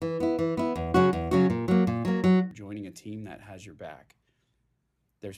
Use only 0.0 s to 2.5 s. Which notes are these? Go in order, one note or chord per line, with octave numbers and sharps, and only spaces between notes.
E3
B3 E4
E3
B3 E4
E2
C#3 F#3 C#4 F#4
E2
C#3 F#3 C#4 F#4
A#2
F#3 A#3
A#2
F#3 A#3
F#3